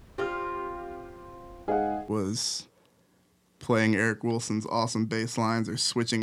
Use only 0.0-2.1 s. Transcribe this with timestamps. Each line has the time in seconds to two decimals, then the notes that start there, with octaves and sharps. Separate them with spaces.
0.18 C4 F4 G4 F6
1.68 G#2 G#4 D#5 F5 F#5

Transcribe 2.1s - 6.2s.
was playing Eric Wilson's awesome bass lines or switching